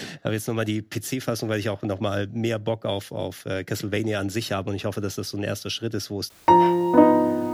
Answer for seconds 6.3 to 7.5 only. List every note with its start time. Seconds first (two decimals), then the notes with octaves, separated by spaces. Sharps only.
6.48 F3 A#5
6.94 B3 D#4